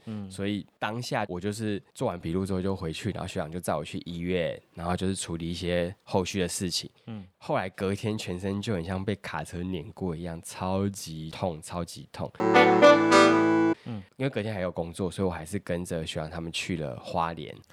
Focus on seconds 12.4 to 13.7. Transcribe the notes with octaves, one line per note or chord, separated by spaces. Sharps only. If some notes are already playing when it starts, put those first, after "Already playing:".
Already playing: A2 F#3
B3 D4
A2 E3 B3 D4
G3 B3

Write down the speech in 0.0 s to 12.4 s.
嗯所以当下我就是做完笔录之后就回去，然后学长就载我去医院，然后就是处理一些后续的事情。嗯嗯，后来隔天全身就很像被卡车碾过一样，超级痛，超级痛。